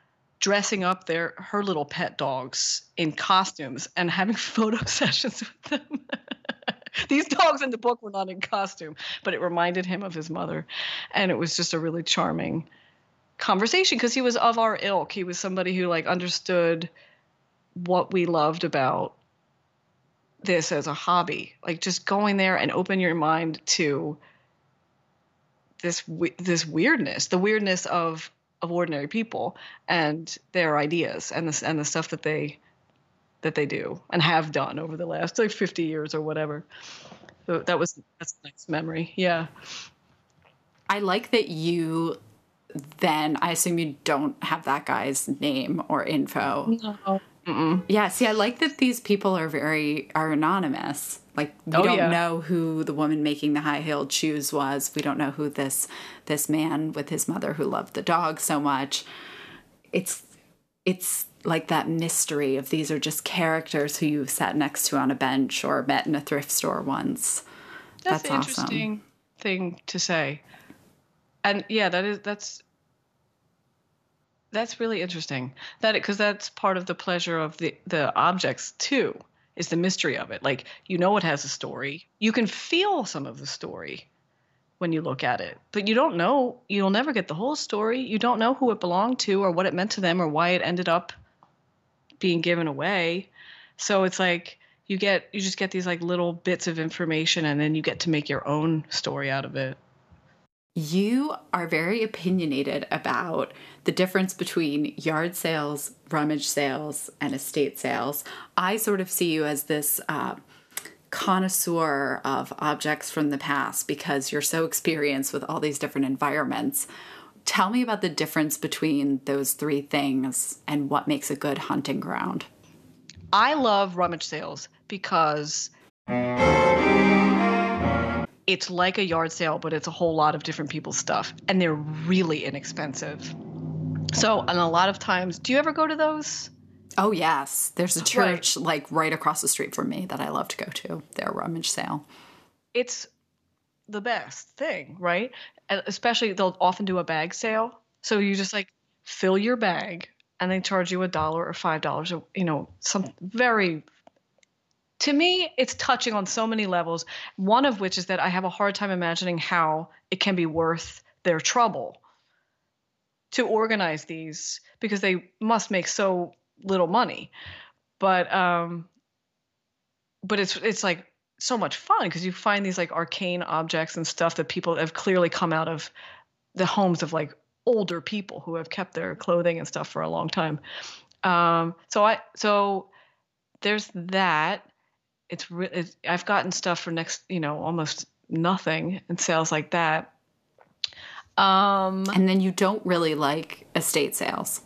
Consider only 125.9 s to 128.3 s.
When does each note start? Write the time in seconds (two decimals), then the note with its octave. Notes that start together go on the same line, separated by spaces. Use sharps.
126.08 B2
126.37 D#2 F#3 C#4 A4 C5
126.76 G3 C4 D#4 G4 G#4
127.37 A#3 F4
127.78 E2 A#2 C#4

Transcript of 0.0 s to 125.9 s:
dressing up their her little pet dogs in costumes and having photo sessions with them. These dogs in the book were not in costume but it reminded him of his mother. And it was just a really charming conversation because he was of our ilk. He was somebody who like understood what we loved about this as a hobby. Like just going there and open your mind to this this weirdness the weirdness of of ordinary people and their ideas and the and the stuff that they that they do and have done over the last like 50 years or whatever. So that was that's a nice memory. Yeah. I like that you then i assume you don't have that guy's name or info no Mm-mm. Yeah, see, I like that these people are very are anonymous. Like we oh, don't yeah. know who the woman making the high heeled shoes was. We don't know who this this man with his mother who loved the dog so much. It's it's like that mystery of these are just characters who you've sat next to on a bench or met in a thrift store once. That's, that's an awesome. interesting thing to say. And yeah, that is that's that's really interesting. That because that's part of the pleasure of the the objects too is the mystery of it. Like you know it has a story. You can feel some of the story when you look at it, but you don't know. You'll never get the whole story. You don't know who it belonged to or what it meant to them or why it ended up being given away. So it's like you get you just get these like little bits of information and then you get to make your own story out of it. You are very opinionated about the difference between yard sales, rummage sales, and estate sales. I sort of see you as this uh, connoisseur of objects from the past because you're so experienced with all these different environments. Tell me about the difference between those three things and what makes a good hunting ground. I love rummage sales because